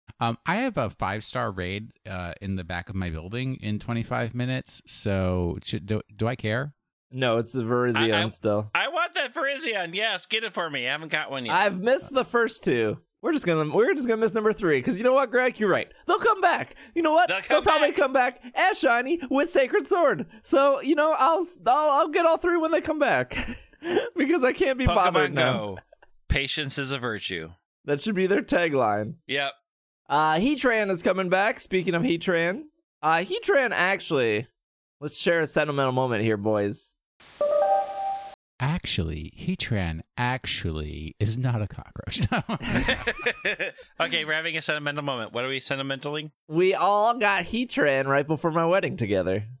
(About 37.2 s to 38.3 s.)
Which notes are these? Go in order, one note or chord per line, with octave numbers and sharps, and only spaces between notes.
D5
D#5
G5